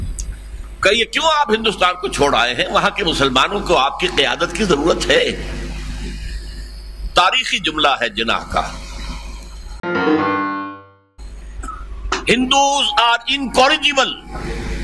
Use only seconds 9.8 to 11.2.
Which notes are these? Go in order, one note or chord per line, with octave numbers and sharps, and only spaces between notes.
F3
F#2
D#3
G2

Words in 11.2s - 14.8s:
Hindus are incorrigible.